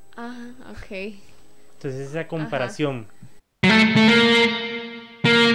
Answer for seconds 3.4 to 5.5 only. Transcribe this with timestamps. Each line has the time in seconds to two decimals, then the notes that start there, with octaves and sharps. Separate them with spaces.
3.64 F#3
3.69 A3
3.96 A3
4.08 A#3
5.25 A#3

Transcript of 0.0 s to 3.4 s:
Ah, ok. Entonces, esa comparación